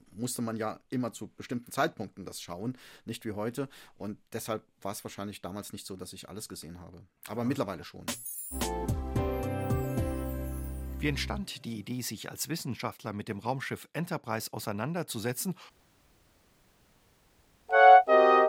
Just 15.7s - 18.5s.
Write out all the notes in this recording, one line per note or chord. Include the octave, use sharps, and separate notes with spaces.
A4 C#5 F5 F#5
C4 F#4 G4 A#4 D#5